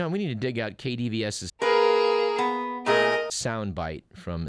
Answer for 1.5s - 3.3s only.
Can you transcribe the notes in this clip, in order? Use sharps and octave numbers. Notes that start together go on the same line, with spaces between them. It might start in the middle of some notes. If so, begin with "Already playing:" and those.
A#3 G#4 A#4 B4
B3
A#2 A3 G#4 A#4 D#5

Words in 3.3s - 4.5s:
soundbite from